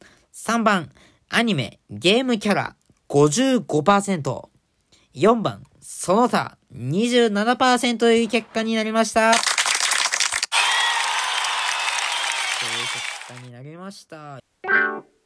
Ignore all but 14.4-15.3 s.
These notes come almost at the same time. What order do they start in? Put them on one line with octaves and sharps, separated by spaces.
F#4 G4 A3 D4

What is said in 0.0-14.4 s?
3番、アニメ、ゲームキャラ、55%、4番、その他、27%という結果になりました。という結果になりました。